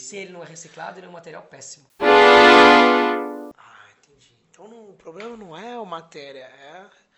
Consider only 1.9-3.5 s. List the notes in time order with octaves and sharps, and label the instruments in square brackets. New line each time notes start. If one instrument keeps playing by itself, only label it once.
[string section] B3 D4 F4 G#4 A4 B4